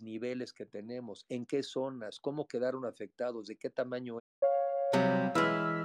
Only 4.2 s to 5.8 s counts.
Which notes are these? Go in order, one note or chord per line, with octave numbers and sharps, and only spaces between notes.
C#5 F5
C3 F#3 G3
E3 G#3 E6 F6 B6